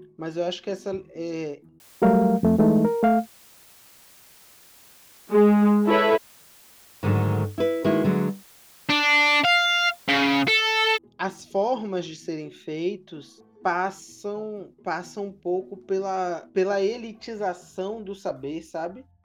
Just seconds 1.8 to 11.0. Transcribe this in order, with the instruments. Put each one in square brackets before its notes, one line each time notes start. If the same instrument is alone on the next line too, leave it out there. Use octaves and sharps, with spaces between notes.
[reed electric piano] F#3 G3 A3 A#4 F5
F2 A3
E3 G#3 A3 D#4
A#4
A3 F5
[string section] G#3
E4 A4 B4 C#5 E5
[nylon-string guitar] G#2 D3 D#3 F#3 A3
E4 B4
D#3 G#3 A#3 E4 F#4
D3 F#3 G#3 D4
[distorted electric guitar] D4
F5
C#3
A4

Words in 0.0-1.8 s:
Mas eu acho que essa é,